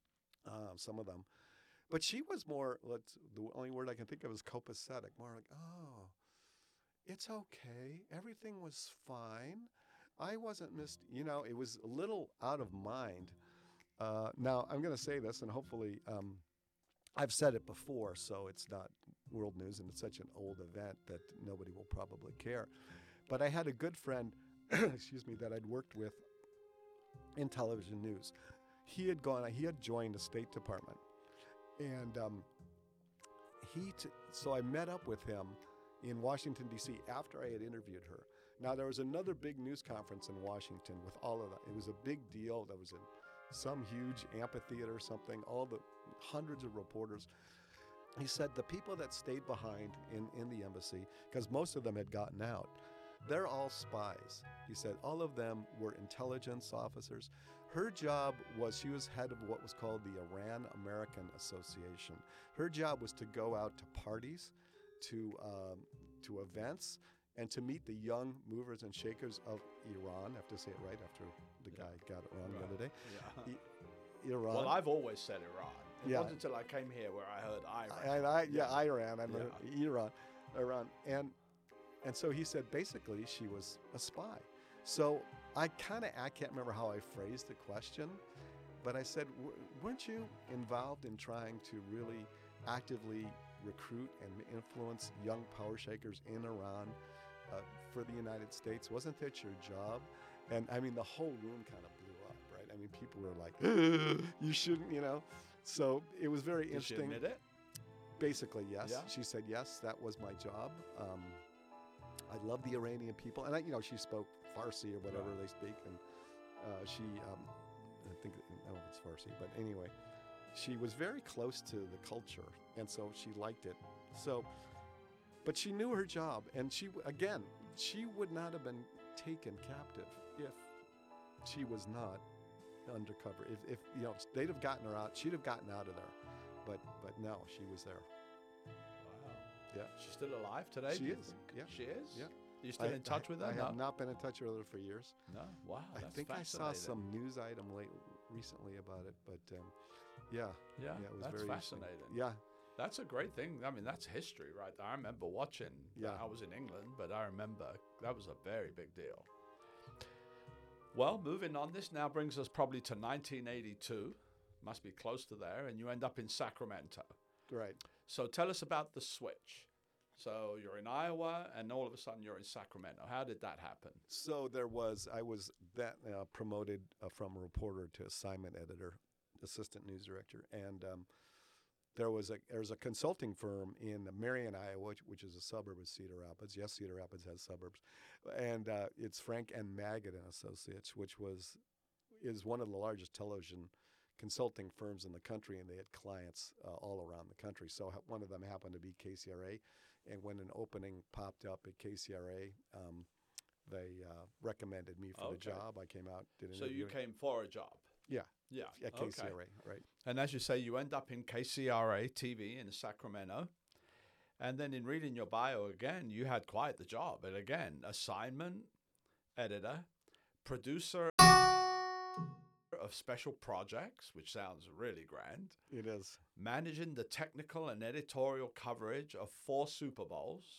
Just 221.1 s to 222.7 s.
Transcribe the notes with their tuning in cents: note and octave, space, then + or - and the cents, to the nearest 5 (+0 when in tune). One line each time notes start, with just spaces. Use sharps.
F#4 +0 D6 +0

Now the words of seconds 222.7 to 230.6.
of special projects, which sounds really grand, It is. managing the technical and editorial coverage of four Super Bowls,